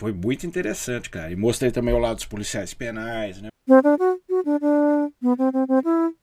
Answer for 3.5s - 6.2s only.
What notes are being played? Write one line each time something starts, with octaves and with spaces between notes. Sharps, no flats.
C4
D4
F#4
F#4
D4
D4
B3
C4
C4
C4
E4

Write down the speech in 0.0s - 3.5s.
Foi muito interessante, cara. E mostrei também o lado dos policiais penais, né?